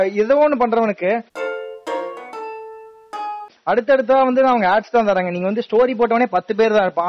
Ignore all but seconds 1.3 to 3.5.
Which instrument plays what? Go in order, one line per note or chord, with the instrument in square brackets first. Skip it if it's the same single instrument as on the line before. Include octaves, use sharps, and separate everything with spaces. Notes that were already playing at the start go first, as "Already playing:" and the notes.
[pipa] A4 C5 F5
F3 A#4 C5 C#5
B3
A4
G#4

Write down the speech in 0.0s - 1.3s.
ஏதோ ஒண்ணு பண்றவனுக்கு